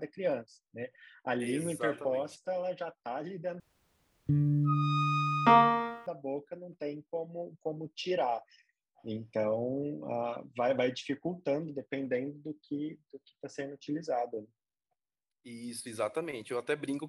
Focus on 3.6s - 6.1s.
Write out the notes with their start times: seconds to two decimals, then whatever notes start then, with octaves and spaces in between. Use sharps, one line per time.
4.29 D3
4.67 D#6
5.46 A#3